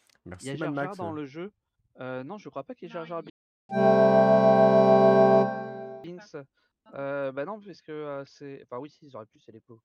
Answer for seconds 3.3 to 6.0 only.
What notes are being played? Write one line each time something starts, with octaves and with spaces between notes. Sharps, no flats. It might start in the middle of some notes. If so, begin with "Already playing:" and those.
C3 G3 A3 G5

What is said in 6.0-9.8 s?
Binks. Euh, bah non, parce que euh, c'est. Enfin, oui, si, ils auraient pu, c'est l'époque.